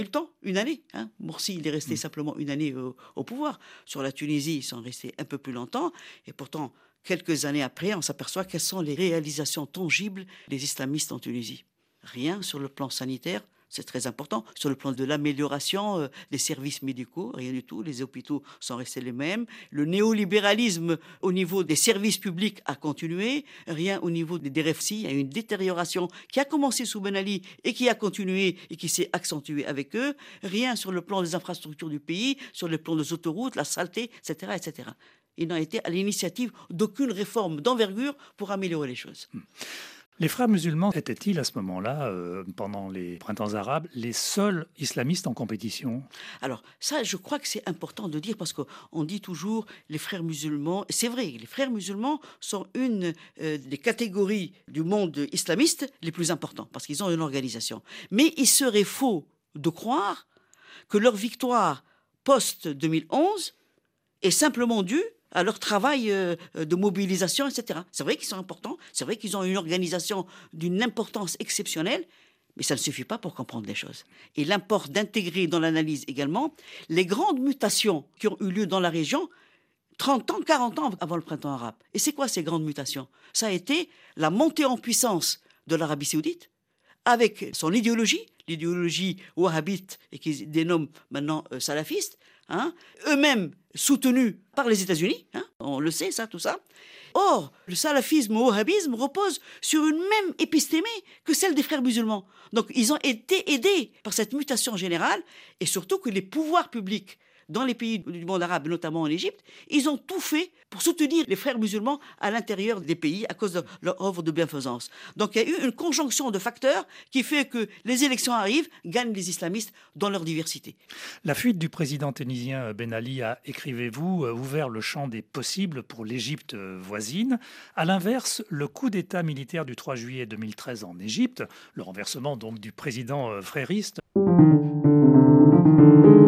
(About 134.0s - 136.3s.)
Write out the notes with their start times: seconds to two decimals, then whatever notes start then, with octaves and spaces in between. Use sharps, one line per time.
134.16 G3
134.27 F3
134.38 D#3
134.50 D3
134.84 D3
135.02 C3
135.14 C3
135.27 D3
135.40 D#3
135.52 F3
135.65 D#3
135.78 D3
136.04 G#3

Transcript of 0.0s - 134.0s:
le temps, une année. Hein. Morsi, il est resté mm. simplement une année au, pouvoir. Sur la Tunisie, ils sont restés un peu plus longtemps, et pourtant, quelques années après, on s'aperçoit quelles sont les réalisations tangibles des islamistes en Tunisie. Rien sur le plan sanitaire, c'est très important. Sur le plan de l'amélioration euh, des services médicaux, rien du tout. Les hôpitaux sont restés les mêmes. Le néolibéralisme au niveau des services publics a continué. Rien au niveau des DRFC. Il y a une détérioration qui a commencé sous Ben Ali et qui a continué et qui s'est accentuée avec eux. Rien sur le plan des infrastructures du pays, sur le plan des autoroutes, la saleté, etc., etc. Il n'a été à l'initiative d'aucune réforme d'envergure pour améliorer les choses. Les frères musulmans étaient-ils à ce moment-là, euh, pendant les printemps arabes, les seuls islamistes en compétition? Alors ça, je crois que c'est important de dire parce qu'on dit toujours les frères musulmans. C'est vrai, les frères musulmans sont une euh, des catégories du monde islamiste les plus importantes parce qu'ils ont une organisation. Mais il serait faux de croire que leur victoire post-2011 est simplement due à leur travail euh, de mobilisation, etc. C'est vrai qu'ils sont importants, c'est vrai qu'ils ont une organisation d'une importance exceptionnelle, mais ça ne suffit pas pour comprendre les choses. Il importe d'intégrer dans l'analyse également les grandes mutations qui ont eu lieu dans la région 30 ans, 40 ans avant le printemps arabe. Et c'est quoi ces grandes mutations? Ça a été la montée en puissance de l'Arabie saoudite, avec son idéologie, l'idéologie wahhabite et qui dénomme maintenant euh, salafiste, hein, eux-mêmes soutenus par les États-Unis, hein, on le sait ça, tout ça. Or, le salafisme ou wahhabisme repose sur une même épistémée que celle des frères musulmans. Donc, ils ont été aidés par cette mutation générale et surtout que les pouvoirs publics dans les pays du monde arabe, notamment en Égypte, ils ont tout fait pour soutenir les frères musulmans à l'intérieur des pays à cause de leur œuvre de bienfaisance. Donc il y a eu une conjonction de facteurs qui fait que les élections arrivent, gagnent les islamistes dans leur diversité. La fuite du président tunisien Ben Ali a, écrivez-vous, euh, ouvert le champ des possibles pour l'Égypte euh, voisine. À l'inverse, le coup d'État militaire du 3 juillet 2013 en Égypte, le renversement donc du président euh, frériste